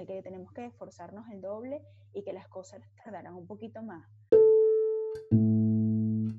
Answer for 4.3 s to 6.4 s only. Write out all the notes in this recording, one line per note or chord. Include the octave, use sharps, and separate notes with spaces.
A4
A2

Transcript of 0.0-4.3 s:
el que tenemos que esforzarnos el doble y que las cosas tardarán un poquito más.